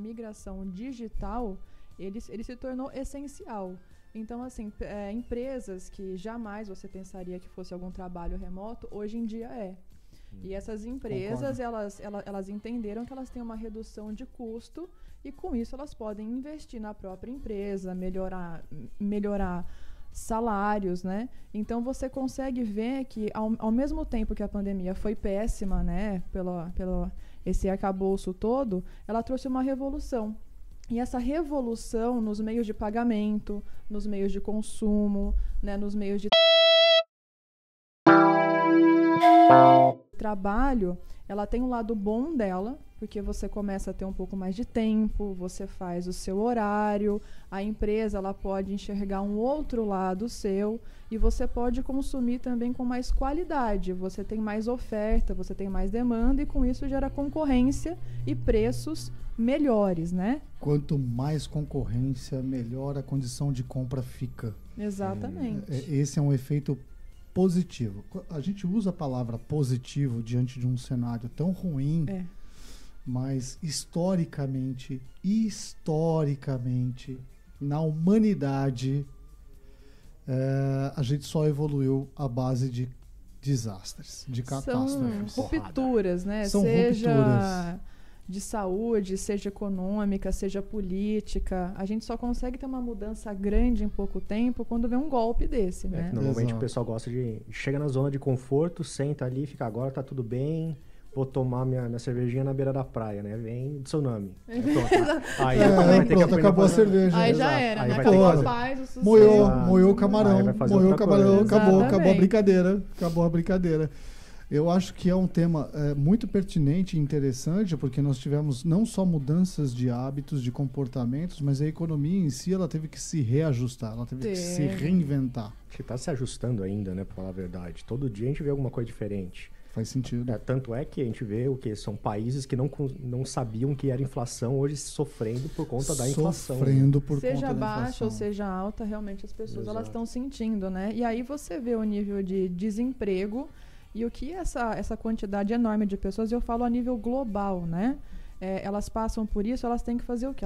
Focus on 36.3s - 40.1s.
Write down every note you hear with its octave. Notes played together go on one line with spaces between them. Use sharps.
E5
E3 G3 E4
F5
C3